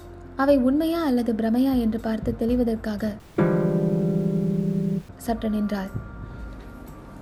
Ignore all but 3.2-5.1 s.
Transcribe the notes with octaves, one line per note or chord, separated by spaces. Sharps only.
D3 E3 F3 G3 G#3